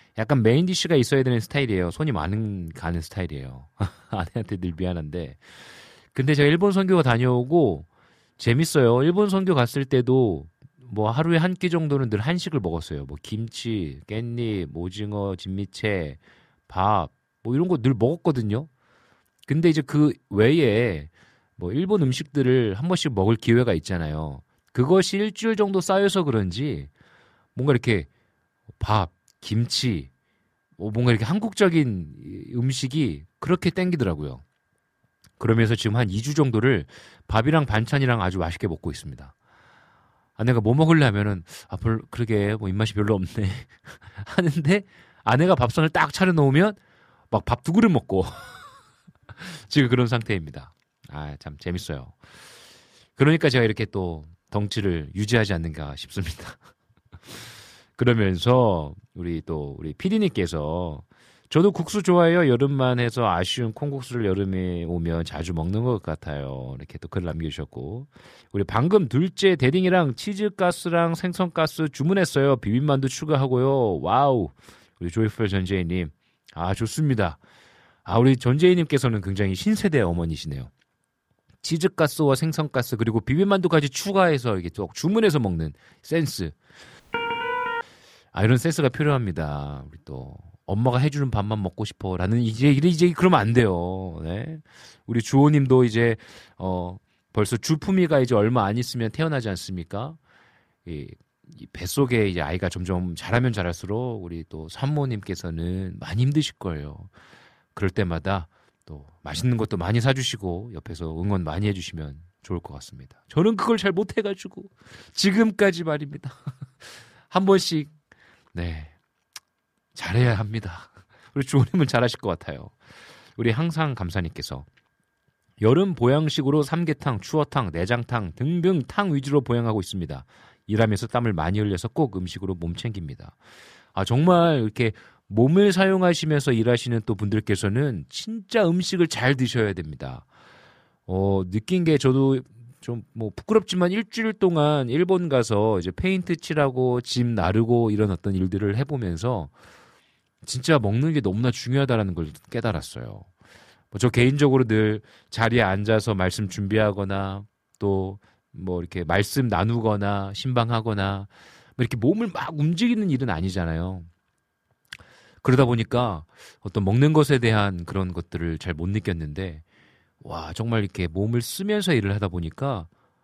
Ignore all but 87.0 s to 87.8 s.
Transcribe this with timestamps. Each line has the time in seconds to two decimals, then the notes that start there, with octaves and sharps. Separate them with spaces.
87.14 A#4
87.30 A#4
87.41 B4
87.66 A#4